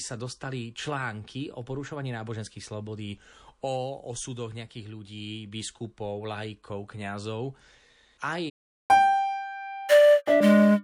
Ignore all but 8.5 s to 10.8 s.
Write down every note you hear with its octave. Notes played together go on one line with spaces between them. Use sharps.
G5
D5
D4 E5
G#3